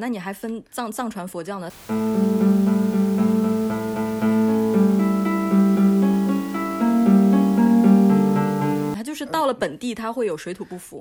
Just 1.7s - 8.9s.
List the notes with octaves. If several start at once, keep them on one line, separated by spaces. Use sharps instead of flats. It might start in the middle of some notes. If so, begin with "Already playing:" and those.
A2
G3
G3
A2
G3
A2
A2
A2
A2
A2
C#4
G3
E4
E4
G3
G3
C#4
C#4
E4
A#3
G3
C#4
A#3
G3
D3
D3
D3